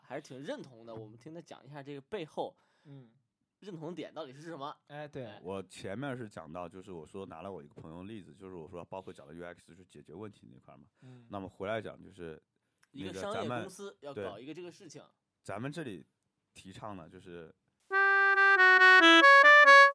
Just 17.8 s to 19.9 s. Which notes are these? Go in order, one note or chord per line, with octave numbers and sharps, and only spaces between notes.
G4
G4
F#4
F#4
E4
C#5
D5
C#5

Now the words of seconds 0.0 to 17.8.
还是挺认同的。我们听他讲一下这个背后嗯，认同点到底是什么。哎，对，我前面是讲到，就是我说拿了我一个朋友例子，就是我说包括讲到 UX 就是解决问题那块儿嘛。嗯那么回来讲，就是一个商业公司要搞一个这个事情，咱们这里提倡呢，就是